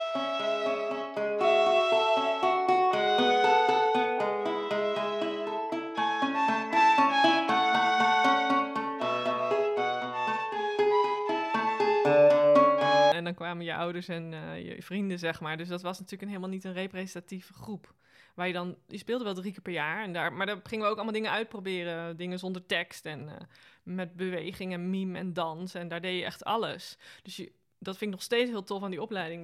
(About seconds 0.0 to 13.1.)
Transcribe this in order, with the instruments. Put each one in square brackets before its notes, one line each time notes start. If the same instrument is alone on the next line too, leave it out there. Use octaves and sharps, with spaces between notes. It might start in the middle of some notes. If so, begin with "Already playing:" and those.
Already playing: [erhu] E5
[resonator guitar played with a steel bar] C#4
G#3
C#4
C#4
G#3
[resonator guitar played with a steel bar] F#4 [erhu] E5
[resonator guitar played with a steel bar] F#4
A4
C#4
F#4
F#4
[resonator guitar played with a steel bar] G#3 [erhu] F#5
[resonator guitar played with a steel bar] B3
A4
A4
B3
G#3
[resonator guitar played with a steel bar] E4 [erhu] E5
[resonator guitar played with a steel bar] G#3
G#3
E4
A4
E4
[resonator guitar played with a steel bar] A3 [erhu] G#5
[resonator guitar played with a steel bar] C#4
[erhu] A5
[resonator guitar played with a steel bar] A3
[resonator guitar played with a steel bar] E4 [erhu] A5
[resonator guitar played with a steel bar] C#4
[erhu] G#5
[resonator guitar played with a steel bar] E4
[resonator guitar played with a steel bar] A3 [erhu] F#5
[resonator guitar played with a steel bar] A3
A3
C#4
C#4
A3
[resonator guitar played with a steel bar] B2 [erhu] E5
[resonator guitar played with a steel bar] B2
[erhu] E5
[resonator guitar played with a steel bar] G#4
[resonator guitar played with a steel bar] B2 [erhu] F#5
[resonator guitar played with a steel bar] B2
[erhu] A5
[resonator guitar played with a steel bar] A3
[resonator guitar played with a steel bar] G#4 [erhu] G#5
[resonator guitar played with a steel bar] G#4
[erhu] B5
[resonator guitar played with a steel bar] G#4
[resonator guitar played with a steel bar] E4 [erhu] A5
[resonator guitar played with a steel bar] A3
G#4
D3
D3
C#4
[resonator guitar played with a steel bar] D3 [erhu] G#5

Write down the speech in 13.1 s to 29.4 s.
En dan kwamen je ouders en uh, je vrienden, zeg maar. Dus dat was natuurlijk een, helemaal niet een representatieve groep. Waar je dan... Je speelde wel drie keer per jaar. En daar, maar daar gingen we ook allemaal dingen uitproberen. Dingen zonder tekst en uh, met beweging en meme en dans. En daar deed je echt alles. Dus je, dat vind ik nog steeds heel tof aan die opleiding.